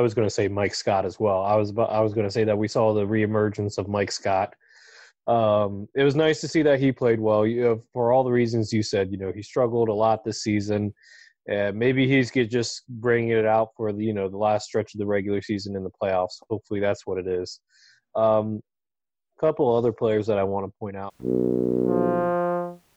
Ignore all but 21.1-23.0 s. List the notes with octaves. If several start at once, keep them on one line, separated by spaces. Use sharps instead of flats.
B1
F3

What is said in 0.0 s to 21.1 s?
was going to say Mike Scott as well. I was I was going to say that we saw the reemergence of Mike Scott. Um, it was nice to see that he played well. You for all the reasons you said, you know, he struggled a lot this season. Uh, maybe he's just bringing it out for the you know the last stretch of the regular season in the playoffs. Hopefully, that's what it is. Um, couple other players that I want to point out.